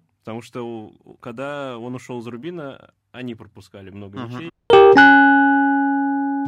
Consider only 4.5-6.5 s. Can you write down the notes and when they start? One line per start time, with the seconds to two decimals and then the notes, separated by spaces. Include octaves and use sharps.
4.70 G4 A#4
4.96 C#4 G#5 F#6